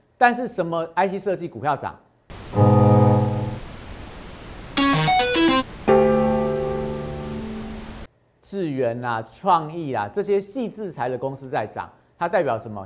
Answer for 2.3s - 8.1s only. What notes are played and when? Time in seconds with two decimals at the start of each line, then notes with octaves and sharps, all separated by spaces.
2.54 G#2 B2
4.78 C#4
4.93 D#3
5.08 F#5
5.19 B4
5.36 E4
5.49 C4
5.88 D2 A3 G4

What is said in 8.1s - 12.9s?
智源啦、创意啦这些细制材的公司在涨，它代表什么？